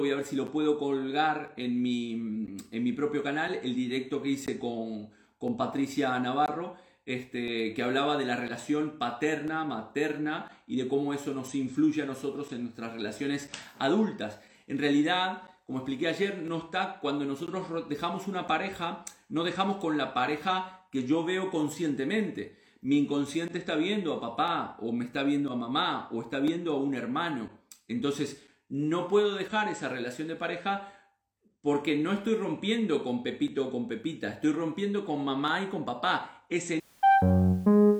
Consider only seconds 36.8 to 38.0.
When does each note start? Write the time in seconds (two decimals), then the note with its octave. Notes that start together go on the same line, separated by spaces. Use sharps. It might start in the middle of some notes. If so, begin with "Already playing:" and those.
37.03 G5
37.22 F#2
37.66 G#3